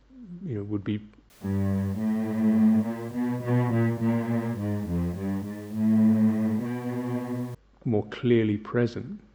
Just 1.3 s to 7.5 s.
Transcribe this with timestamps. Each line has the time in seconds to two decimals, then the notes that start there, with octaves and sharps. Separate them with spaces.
1.42 G2
1.99 A2
2.86 A#2
3.15 B2
3.44 B2
3.74 A#2
4.02 A#2
4.59 G#2
4.89 F2
5.17 G2
5.46 G#2
5.75 A2
6.62 B2